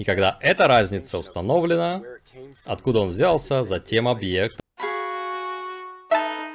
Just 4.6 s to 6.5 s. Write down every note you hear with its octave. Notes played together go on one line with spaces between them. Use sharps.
F#4 G#4 F5 B5
D#4 A4 B4 E5 A5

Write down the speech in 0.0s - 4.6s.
когда эта разница установлена, откуда он взялся, затем объект